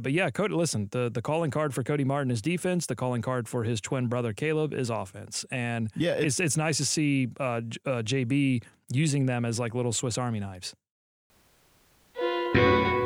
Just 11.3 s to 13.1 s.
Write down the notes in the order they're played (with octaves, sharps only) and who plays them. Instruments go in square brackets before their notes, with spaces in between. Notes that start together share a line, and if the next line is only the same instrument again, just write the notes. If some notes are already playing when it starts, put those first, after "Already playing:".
[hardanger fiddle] F4 B4
[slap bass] F#2 A2 [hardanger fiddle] F#4 B4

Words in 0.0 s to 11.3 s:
But yeah, Cody, listen, the, the calling card for Cody Martin is defense. The calling card for his twin brother Caleb is offense. And Yeah, it's, it's nice to see uh, uh, JB using them as like little Swiss Army knives.